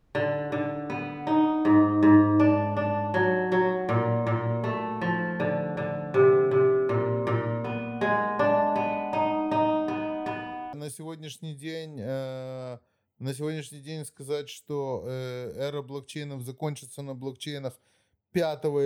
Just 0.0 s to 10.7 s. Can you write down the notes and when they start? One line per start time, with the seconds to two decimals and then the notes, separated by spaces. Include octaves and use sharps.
0.15 D3
0.52 D3
0.90 B3
1.27 D#4
1.65 G#2
2.03 G#2
2.40 D4
2.77 D4
3.14 F#3
3.52 F#3
3.89 A#2
4.27 A#2
4.64 A3
5.01 F3
5.40 D3
5.77 D3
6.14 C3
6.51 C3
6.89 A#2
7.27 A#2
7.64 B3
8.01 G#3
8.39 D4
8.76 B3
9.13 D#4
9.51 D#4
9.88 B3
10.26 B3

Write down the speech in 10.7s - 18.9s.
на сегодняшний день э, на сегодняшний день сказать, что э, эра блокчейнов закончится на блокчейнах пятого